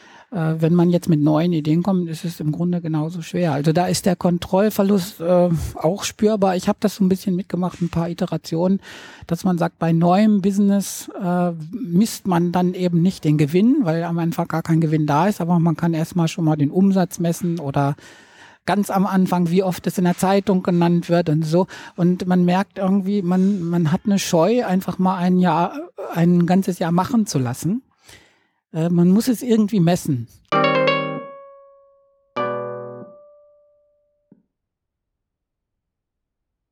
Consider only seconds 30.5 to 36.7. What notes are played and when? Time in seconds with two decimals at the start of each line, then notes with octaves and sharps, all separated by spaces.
30.52 D#3 G3 C4 D5
30.64 C#5
30.75 C5
30.87 C#5
32.36 B2 G#3 B3 D5